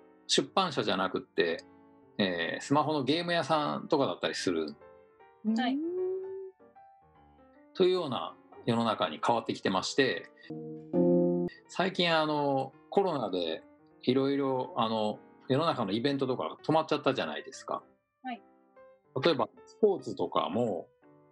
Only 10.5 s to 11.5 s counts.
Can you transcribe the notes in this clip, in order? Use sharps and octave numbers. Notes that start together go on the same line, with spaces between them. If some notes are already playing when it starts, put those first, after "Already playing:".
Already playing: D#3 A#3
F3 C4 D#4